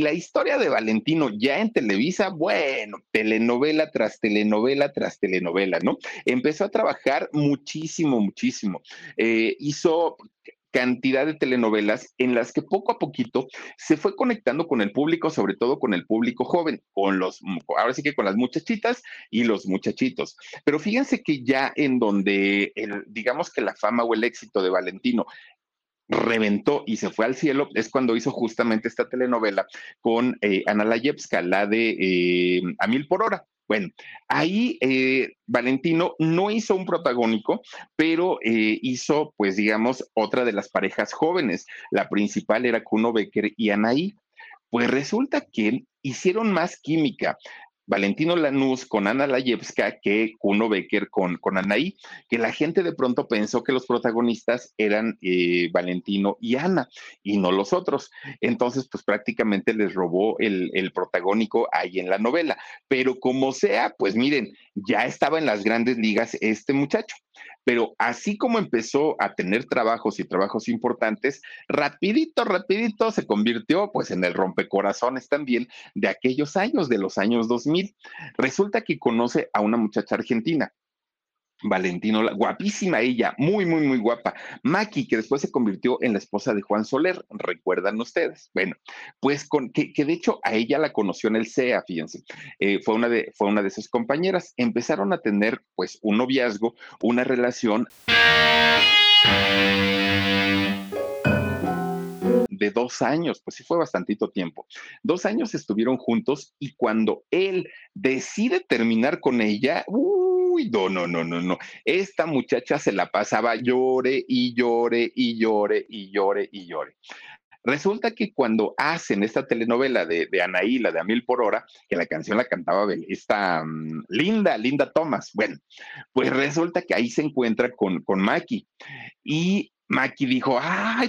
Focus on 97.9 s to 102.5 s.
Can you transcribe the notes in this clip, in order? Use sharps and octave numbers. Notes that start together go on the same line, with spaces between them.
A#3 D#4
G#4
C2 G2
G#4 C#5
F#1 C3 G#3 D5 F#6 D#7
F3 C4 G4 F#5
F#3 G3 A#3 B3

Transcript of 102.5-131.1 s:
de dos años, pues sí fue bastantito tiempo. Dos años estuvieron juntos y cuando él decide terminar con ella, uy, no, no, no, no, no. Esta muchacha se la pasaba llore y llore y llore y llore y llore. Resulta que cuando hacen esta telenovela de, de Anaí, la de A Mil por Hora, que la canción la cantaba esta mm, linda, linda Thomas, bueno, pues resulta que ahí se encuentra con, con Maki. Y Maki dijo, ay,